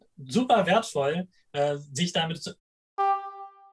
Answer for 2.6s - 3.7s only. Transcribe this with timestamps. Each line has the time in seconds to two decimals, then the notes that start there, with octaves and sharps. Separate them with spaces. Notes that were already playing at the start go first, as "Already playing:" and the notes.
2.98 G4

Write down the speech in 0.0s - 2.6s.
super wertvoll, äh, sich damit zu,